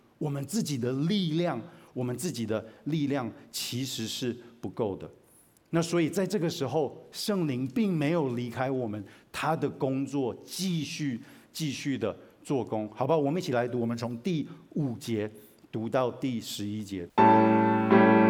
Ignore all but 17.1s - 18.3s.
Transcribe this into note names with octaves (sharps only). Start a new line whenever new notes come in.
A2 G3 C#4 A5
A2 G3 C#4